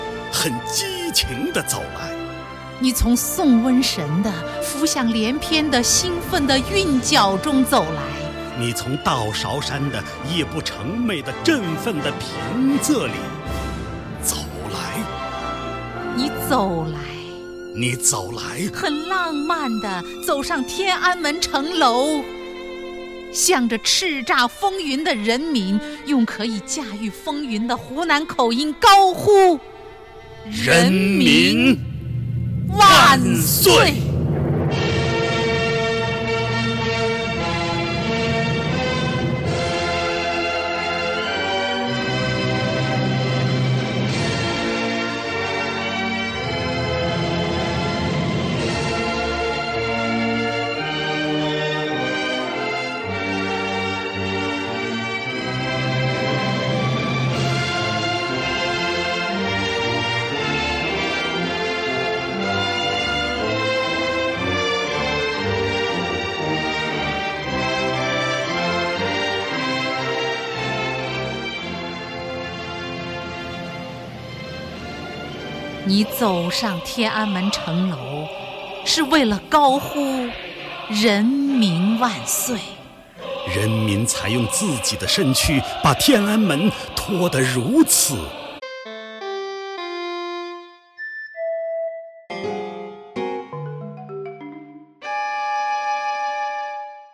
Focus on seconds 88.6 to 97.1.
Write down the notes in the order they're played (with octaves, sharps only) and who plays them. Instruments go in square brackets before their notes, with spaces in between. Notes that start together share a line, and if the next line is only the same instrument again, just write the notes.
[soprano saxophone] C5
A3
G4
F4
[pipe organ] A6
E5
[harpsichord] F3 G3
[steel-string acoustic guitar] G#4 F5 F#5
[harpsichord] C4 [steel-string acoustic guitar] F#4 A#4 G#5
[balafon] D3
A4
G#3
F#5
G4
F5
D4
D#4
[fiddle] D5 G#5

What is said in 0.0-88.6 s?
很激情地走来，你从送瘟神的浮想联翩的兴奋的韵脚中走来，你从到韶山的夜不成寐的振奋的平仄里。走来，你走来，你走来，很浪漫地走上天安门城楼，向着叱咤风云的人民，用可以驾驭风云的湖南口音高呼。人民万岁！你走上天安门城楼，是为了高呼“人民万岁”。人民才用自己的身躯把天安门托得如此